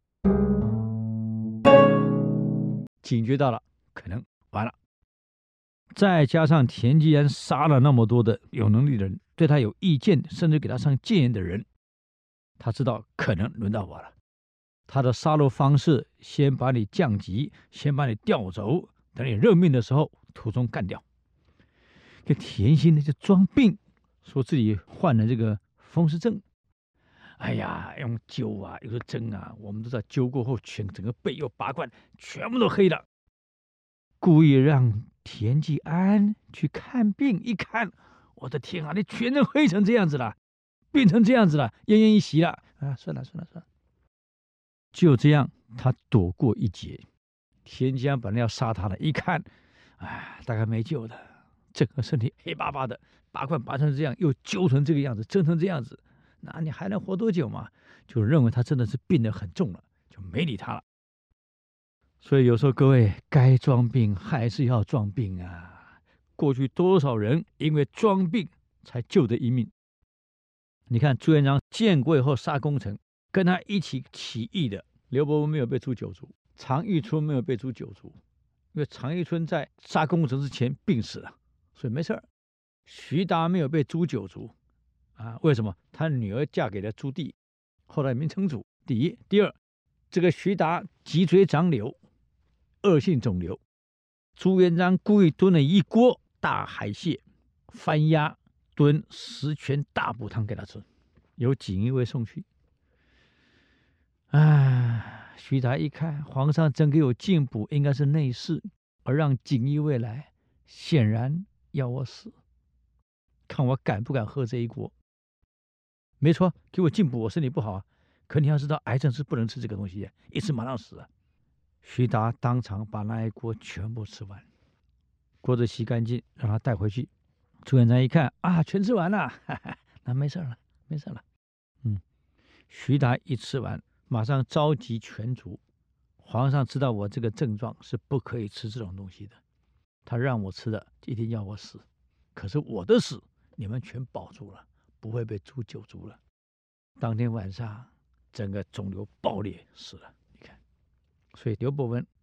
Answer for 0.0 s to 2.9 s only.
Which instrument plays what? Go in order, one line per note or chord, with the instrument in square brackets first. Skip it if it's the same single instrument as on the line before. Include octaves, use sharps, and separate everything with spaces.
[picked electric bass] C#2 G3 G#3
A2
[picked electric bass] B2 D#3 G#3 [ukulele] C#4 C#5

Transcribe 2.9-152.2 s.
警觉到了，可能完了。再加上田季安杀了那么多的有能力的人，对他有意见，甚至给他上谏言的人，他知道可能轮到我了。他的杀戮方式，先把你降级，先把你调走，等你任命的时候，途中干掉。这田心呢，就装病，说自己患了这个风湿症。哎呀，用灸啊，又是针啊，我们都知道灸过后，全整个背又拔罐，全部都黑了。故意让田季安去看病，一看，我的天啊，你全身黑成这样子了，变成这样子了，奄奄一息了。啊，算了算了算了，就这样，他躲过一劫。田季安本来要杀他的，一看，哎，大概没救了，整个身体黑巴巴的，拔罐拔成这样，又灸成这个样子，针成这样子。那你还能活多久嘛？就认为他真的是病得很重了，就没理他了。所以有时候各位该装病还是要装病啊！过去多少人因为装病才救得一命？你看朱元璋建国以后杀功臣，跟他一起起义的刘伯温没有被诛九族，常遇春没有被诛九族，因为常遇春在杀功臣之前病死了，所以没事儿。徐达没有被诛九族。啊，为什么他女儿嫁给了朱棣，后来明成祖？第一，第二，这个徐达脊椎长瘤，恶性肿瘤，朱元璋故意炖了一锅大海蟹，翻鸭炖十全大补汤给他吃，由锦衣卫送去。啊，徐达一看皇上真给我进补，应该是内侍，而让锦衣卫来，显然要我死，看我敢不敢喝这一锅。没错，给我进补，我身体不好啊。可你要知道，癌症是不能吃这个东西，一吃马上死。徐达当场把那一锅全部吃完，锅子洗干净，让他带回去。朱元璋一看啊，全吃完了，哈哈，那没事了，没事了。嗯，徐达一吃完，马上召集全族。皇上知道我这个症状是不可以吃这种东西的，他让我吃的，一定要我死。可是我的死，你们全保住了。不会被诛九族了。当天晚上，整个肿瘤爆裂死了。你看，所以刘伯温、